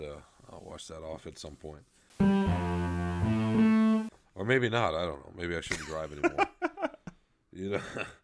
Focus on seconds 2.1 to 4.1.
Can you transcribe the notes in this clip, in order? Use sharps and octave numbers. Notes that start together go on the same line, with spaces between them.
G3
F2
A2
A3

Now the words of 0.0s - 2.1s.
Uh, I'll wash that off at some point,